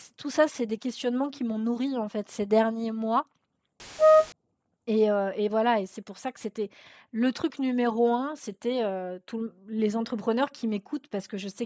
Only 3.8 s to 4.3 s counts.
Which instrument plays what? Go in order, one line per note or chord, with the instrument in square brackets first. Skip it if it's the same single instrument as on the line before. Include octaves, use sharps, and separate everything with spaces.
[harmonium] D#5